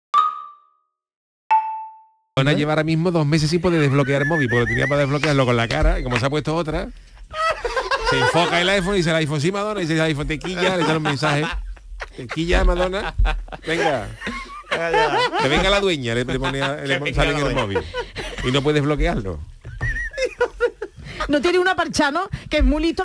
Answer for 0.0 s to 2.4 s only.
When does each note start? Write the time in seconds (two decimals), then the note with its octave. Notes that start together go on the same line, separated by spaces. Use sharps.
0.14 D6 D#6
1.51 A5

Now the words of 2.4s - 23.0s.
Madonna ¿eh? lleva ahora mismo dos meses sin poder desbloquear el móvil, porque tenía para desbloquearlo con la cara, y como se ha puesto otra, se enfoca el iPhone y dice el iPhone sí Madonna, y dice el iPhone tequilla, le da un mensaje. Tequilla Madonna. Venga. Que venga la dueña, le, le venga sale en el móvil. Y no puedes bloquearlo. No tiene una parchano, que es muy listo.